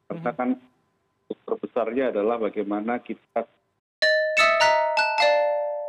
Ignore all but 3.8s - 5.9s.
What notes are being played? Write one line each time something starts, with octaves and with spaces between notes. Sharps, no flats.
D#5 A6
E5 D#6 E6 A6 C#7 E7
D#5 A#5 F#6 B6
A5 F#6
D5 F5 A5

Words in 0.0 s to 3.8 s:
Karena kan terbesarnya adalah bagaimana kita